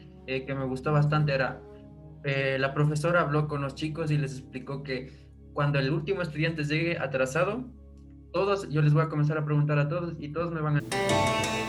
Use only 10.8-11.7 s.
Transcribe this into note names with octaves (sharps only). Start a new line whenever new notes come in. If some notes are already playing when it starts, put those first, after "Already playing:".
Already playing: B1 A2 E3
G3
B1 A2 E3 A3
A3
A3